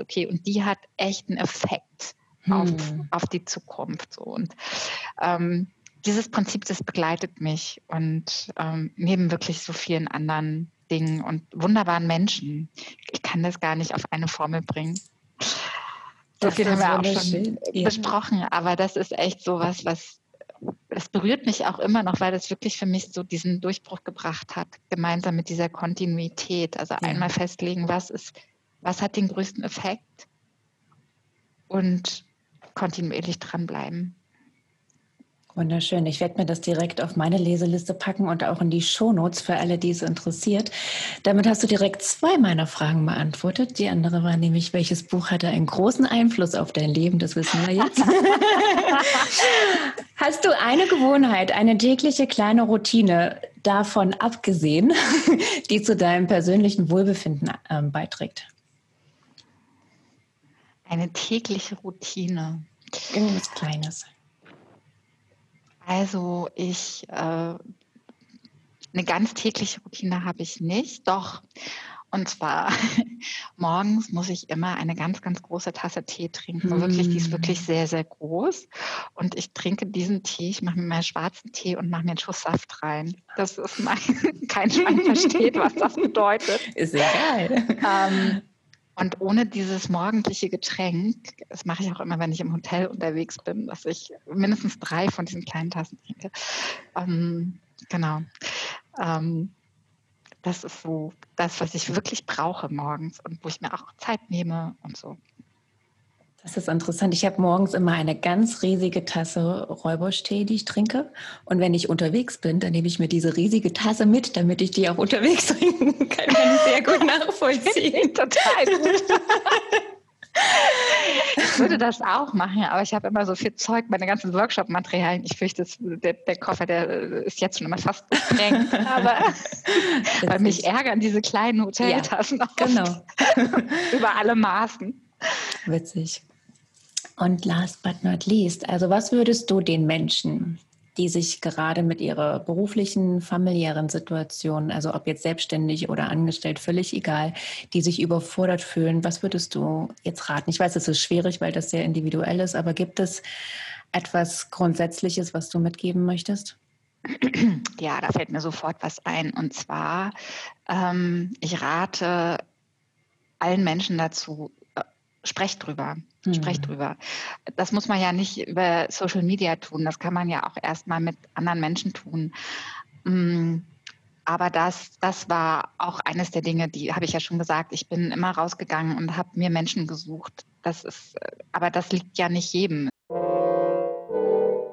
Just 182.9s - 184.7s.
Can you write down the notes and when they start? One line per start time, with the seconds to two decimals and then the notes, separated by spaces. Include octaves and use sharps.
183.12 D#2 F3 A4 B4 C#5
184.10 D#2 D#3 G3 A4 B4